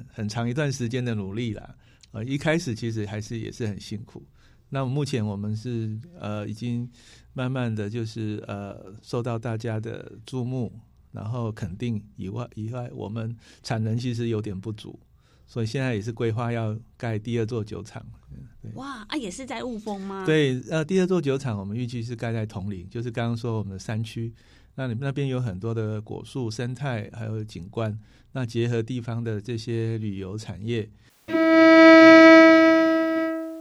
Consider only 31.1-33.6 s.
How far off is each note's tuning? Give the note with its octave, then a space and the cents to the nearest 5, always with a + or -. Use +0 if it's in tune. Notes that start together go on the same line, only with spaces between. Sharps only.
E4 -30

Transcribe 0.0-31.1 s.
很长一段时间的努力了。呃，一开始其实还是也是很辛苦。那目前我们是呃已经慢慢的就是呃受到大家的注目，然后肯定以外以外，我们产能其实有点不足，所以现在也是规划要盖第二座酒厂。对。哇啊，也是在雾峰吗？对，呃，第二座酒厂我们预计是盖在统领，就是刚刚说我们的山区。那你们那边有很多的果树生态还有景观，那结合地方的这些旅游产业。